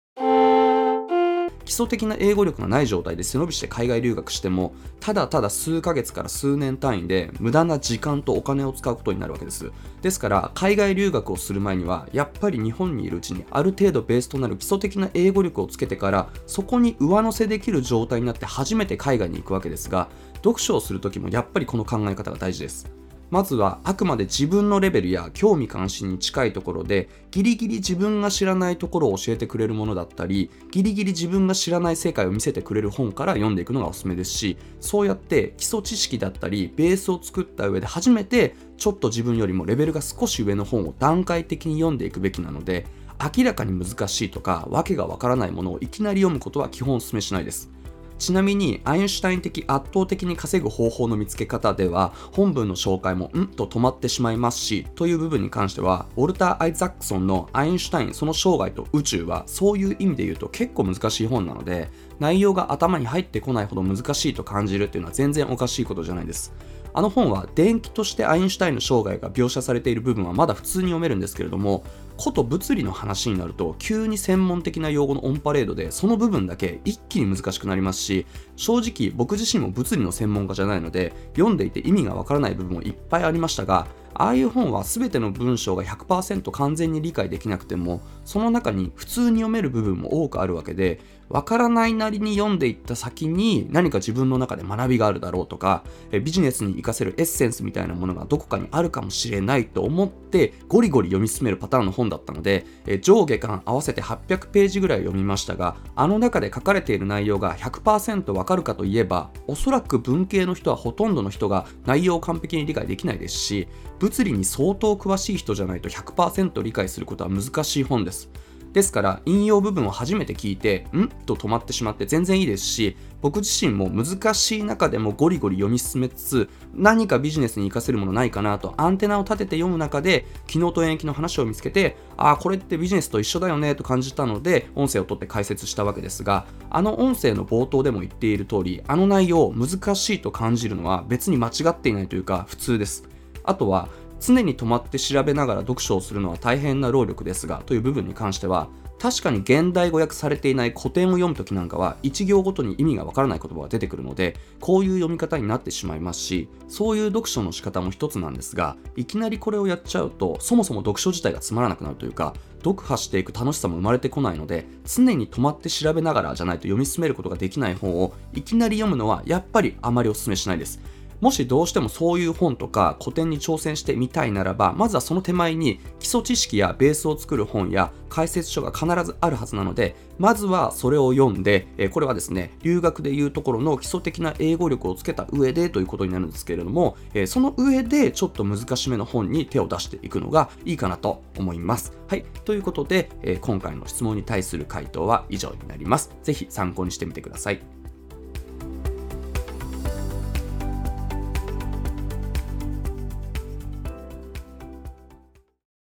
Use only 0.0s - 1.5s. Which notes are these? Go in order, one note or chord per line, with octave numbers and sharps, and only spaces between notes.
C4 A4
F4